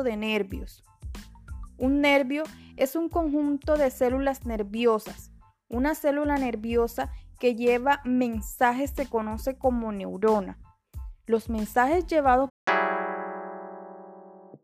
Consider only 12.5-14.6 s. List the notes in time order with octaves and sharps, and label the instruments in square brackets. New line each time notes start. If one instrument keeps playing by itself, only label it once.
[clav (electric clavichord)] F#3 G3 E4 G#4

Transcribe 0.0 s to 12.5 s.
de nervios. Un nervio un conjunto de células nerviosas. Una célula nerviosa que lleva mensajes se conoce como neurona. Los mensajes llevados